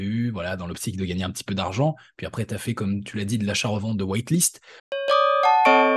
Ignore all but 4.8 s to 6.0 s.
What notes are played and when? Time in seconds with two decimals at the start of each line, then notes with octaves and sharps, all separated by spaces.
4.92 C#5
5.08 C#5 D5 D6 D#6
5.43 F#5 A5
5.65 C4 A4 C#5 D#5 C#6 D7